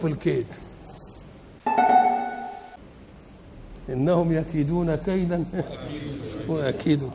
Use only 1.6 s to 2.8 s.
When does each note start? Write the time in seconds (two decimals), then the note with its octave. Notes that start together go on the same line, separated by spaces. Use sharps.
1.66 A5
1.78 F#5
1.89 F#5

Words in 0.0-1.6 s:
في الكيد؟